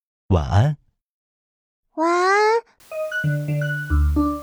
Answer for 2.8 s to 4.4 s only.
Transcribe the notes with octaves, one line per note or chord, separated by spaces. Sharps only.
D#5
F#6
D3
D3
F#6
D2
D4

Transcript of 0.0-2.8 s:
晚安。晚安，